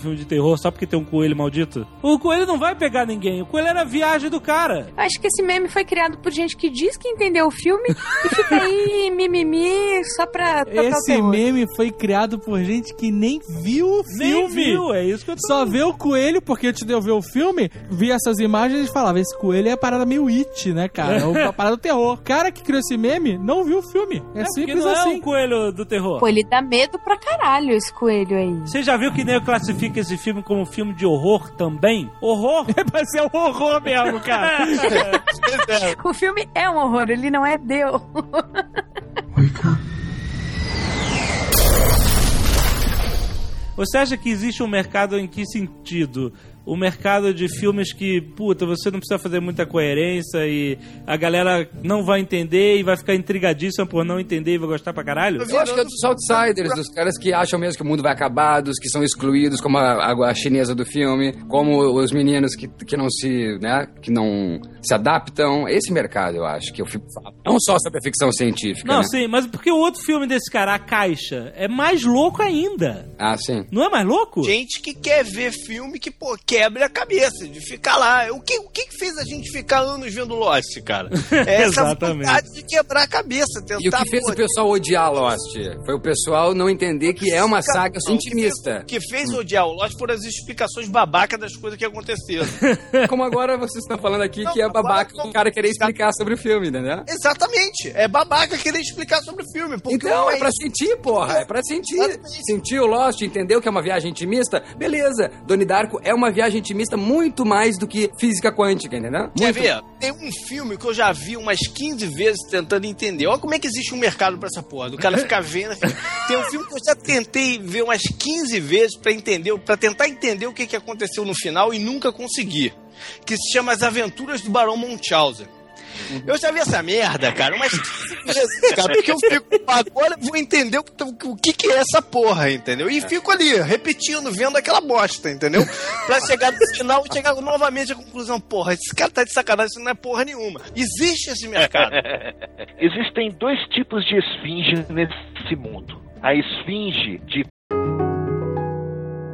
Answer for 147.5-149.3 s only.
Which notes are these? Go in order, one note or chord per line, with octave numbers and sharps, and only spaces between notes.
F#2 G#4
D#3
F#2 F#4
D#3
D#3 G#4
F#2 B4
D#3 G#5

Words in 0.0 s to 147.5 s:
um filme de terror só porque tem um coelho maldito? O coelho não vai pegar ninguém. O coelho era a viagem do cara. Eu acho que esse meme foi criado por gente que diz que entendeu o filme e fica aí mimimi só pra tocar Esse meme foi criado por gente que nem viu o Nem filme. viu, é isso que eu tô Só vê o coelho, porque antes de eu ver o filme, vi essas imagens e falava, esse coelho é a parada meio it, né, cara? É uma parada do terror. O cara que criou esse meme não viu o filme. É, É simples não é assim. um coelho do terror. Pô, ele dá medo pra caralho, esse coelho aí. Você já viu que nem eu classifico esse filme como filme de horror também? Horror? É pra ser um horror mesmo, cara. O filme é um horror, ele não é Deus. Você acha que existe um mercado em que sentido? O mercado de filmes que, puta, você não precisa fazer muita coerência e a galera não vai entender e vai ficar intrigadíssima por não entender e vai gostar pra caralho? Eu acho que é dos outsiders, dos caras que acham mesmo que o mundo vai acabar, dos que são excluídos, como a, a- a chinesa do filme, como os meninos que, que não se, né, que não se adaptam. Esse mercado, eu acho, que o filme fala. Não só sobre a ficção científica, Não, né? sim, mas porque o outro filme desse cara, A Caixa, é mais louco ainda. Ah, sim. Não é mais louco? Gente que quer ver filme que, pô, quebra a cabeça, de ficar lá. O que, o que que fez a gente ficar anos vendo Lost, cara? É essa Exatamente. vontade de quebrar a cabeça, tentar... E o que fez pô, o pessoal odiar Lost? Foi o pessoal não entender que é uma saga não, intimista. O que fez odiar o Lost foram as explicações babacas das coisas que aconteceram. Como agora vocês estão falando aqui Não, que é babaca o cara querer explicar sobre o filme, entendeu? Exatamente. É babaca querer explicar sobre o filme. Porque Então, não é pra isso. sentir, porra. É pra sentir. Sentir o Lost, entendeu que é uma viagem intimista? Beleza. Doni Darko é uma viagem intimista muito mais do que física quântica, entendeu? Quer Muito. ver? Tem um filme que eu já vi umas 15 vezes tentando entender. Olha como é que existe um mercado pra essa porra. Do cara ficar vendo. Tem um filme que eu já tentei ver umas 15 vezes pra entender, para tentar entender o que, que aconteceu no final e nunca consegui. Que se chama As Aventuras do Barão Munchausen. Eu já vi essa merda, cara, umas 15 vezes, cara, porque eu fico, agora eu vou entender o, que- o que, que é essa porra, entendeu? E fico ali, repetindo, vendo aquela bosta, entendeu? Pra chegar no final e chegar novamente à conclusão, porra, esse cara tá de sacanagem, isso não é porra nenhuma. Existe esse mercado. Existem dois tipos de esfinge nesse mundo. A esfinge de